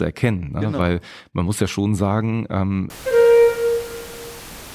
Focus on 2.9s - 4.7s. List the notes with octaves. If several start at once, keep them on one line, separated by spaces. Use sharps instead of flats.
C5
A#4